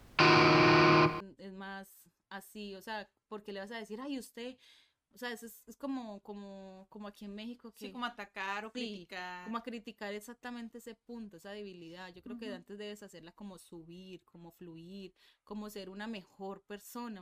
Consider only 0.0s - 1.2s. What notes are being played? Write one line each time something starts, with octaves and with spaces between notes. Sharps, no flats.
D#3 F4 F#4